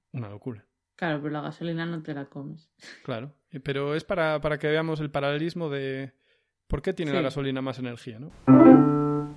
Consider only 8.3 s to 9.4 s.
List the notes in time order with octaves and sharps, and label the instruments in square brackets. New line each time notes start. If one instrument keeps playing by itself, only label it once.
[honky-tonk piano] C3
D4
E4
C4
D3